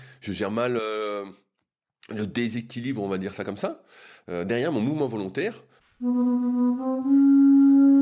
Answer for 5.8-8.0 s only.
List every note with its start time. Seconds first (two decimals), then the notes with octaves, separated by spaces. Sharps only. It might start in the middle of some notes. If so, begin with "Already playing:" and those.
6.01 B3
6.14 B3
6.25 B3
6.39 B3
6.52 B3
6.77 C4
7.03 C#4